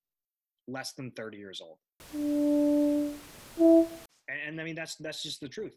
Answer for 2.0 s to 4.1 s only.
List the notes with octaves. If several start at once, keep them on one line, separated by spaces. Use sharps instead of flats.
D4
E4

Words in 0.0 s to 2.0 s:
less than 30 years old